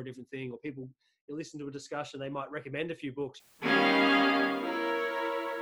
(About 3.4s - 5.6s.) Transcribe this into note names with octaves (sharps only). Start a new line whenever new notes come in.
D#3 G3 B3 C#4 D#5 F5
E4 A#4 C#5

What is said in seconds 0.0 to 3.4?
different thing, or people. You listen to a discussion, they might recommend a few books.